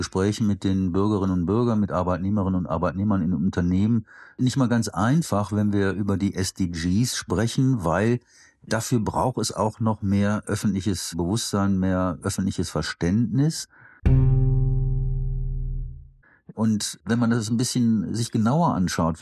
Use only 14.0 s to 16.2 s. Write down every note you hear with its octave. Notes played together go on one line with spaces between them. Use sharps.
D1 C3